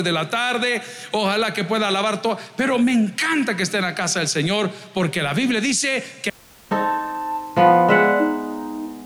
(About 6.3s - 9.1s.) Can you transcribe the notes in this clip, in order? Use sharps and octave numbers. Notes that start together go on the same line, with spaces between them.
C4 D#4 A4 A5
F3 B3 B4 F5
G#3 D5 E5 F#5
D#4